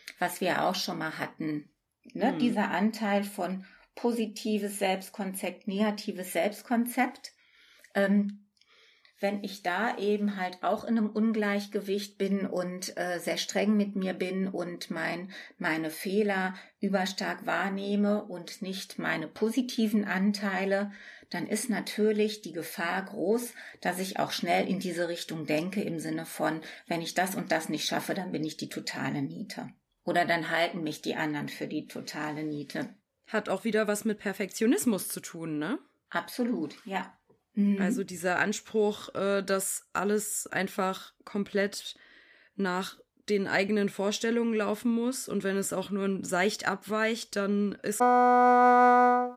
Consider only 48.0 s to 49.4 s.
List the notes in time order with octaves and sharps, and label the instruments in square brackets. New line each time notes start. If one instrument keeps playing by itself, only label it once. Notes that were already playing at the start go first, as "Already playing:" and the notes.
[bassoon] B3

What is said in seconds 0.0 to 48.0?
was wir auch schon mal hatten. Ne? Mhm. Dieser Anteil von positives Selbstkonzept, negatives Selbstkonzept. Ähm, wenn ich da eben halt auch in einem Ungleichgewicht bin und äh, sehr streng mit mir bin und mein, meine Fehler überstark wahrnehme und nicht meine positiven Anteile, dann ist natürlich die Gefahr groß, dass ich auch schnell in diese Richtung denke im Sinne von, wenn ich das und das nicht schaffe, dann bin ich die totale Niete. Oder dann halten mich die anderen für die totale Niete. Hat auch wieder was mit Perfektionismus zu tun, ne? Absolut, ja. Mhm. Also dieser Anspruch, äh, dass alles einfach komplett nach den eigenen Vorstellungen laufen muss und wenn es auch nur seicht abweicht, dann ist